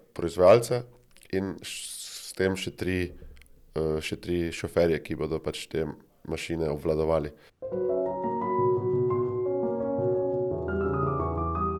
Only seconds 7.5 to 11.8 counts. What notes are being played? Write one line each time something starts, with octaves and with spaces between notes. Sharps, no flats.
C5
F#3 B4
C#4 E5
F#3 A#5
A#3 A#5
F#3 B5
B2
B2
B2
B2 C6
B2
C#4
A#3
C#4
B2
C#4
B2
E2
G3 F6
C#3 E6
D#6
E2 D6
E2 C#6
E3 D6
G3 D#6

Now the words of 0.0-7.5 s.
proizvajalca in s tem še tri, še tri šoferje, ki bodo pač te mašine obvladovali.